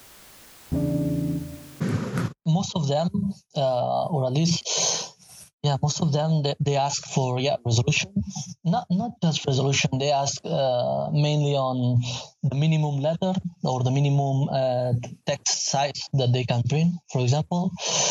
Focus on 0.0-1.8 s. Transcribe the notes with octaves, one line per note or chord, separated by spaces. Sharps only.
E2 C#3 C4 D4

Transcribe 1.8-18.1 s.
most of them, uh, or at least yeah most of them they, they ask for yeah resolution. Not not just resolution. They ask uh, mainly on the minimum letter or the minimum uh, text size that they can print for example.